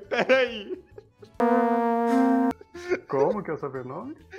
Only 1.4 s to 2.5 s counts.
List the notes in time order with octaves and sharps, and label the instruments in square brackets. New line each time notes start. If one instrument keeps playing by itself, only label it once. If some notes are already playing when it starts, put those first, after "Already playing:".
Already playing: [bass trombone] A#3 [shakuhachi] B3
[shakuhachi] C4